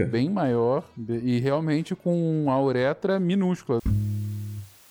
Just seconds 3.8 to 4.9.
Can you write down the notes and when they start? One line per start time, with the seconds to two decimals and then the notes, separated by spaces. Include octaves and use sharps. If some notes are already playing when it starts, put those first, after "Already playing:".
3.86 G#2 F4